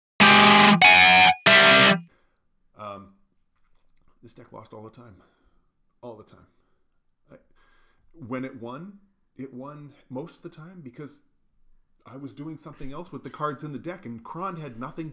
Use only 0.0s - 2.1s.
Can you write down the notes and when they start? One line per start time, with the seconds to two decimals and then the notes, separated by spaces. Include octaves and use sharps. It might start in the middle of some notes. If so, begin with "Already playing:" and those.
0.21 G#3 G4
0.82 F#5 G#5
1.47 G3 E5